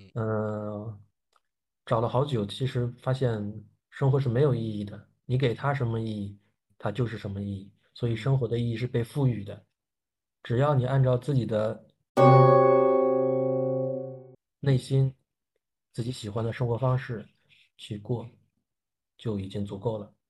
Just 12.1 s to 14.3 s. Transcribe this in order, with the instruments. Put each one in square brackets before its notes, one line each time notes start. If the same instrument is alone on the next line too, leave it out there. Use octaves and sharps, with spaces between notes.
[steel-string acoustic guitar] C3 F#4 C#5